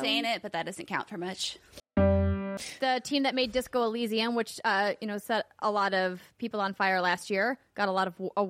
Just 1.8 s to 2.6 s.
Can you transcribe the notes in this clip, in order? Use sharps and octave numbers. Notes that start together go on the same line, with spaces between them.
F2 G3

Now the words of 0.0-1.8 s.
saying it, but that doesn't count for much.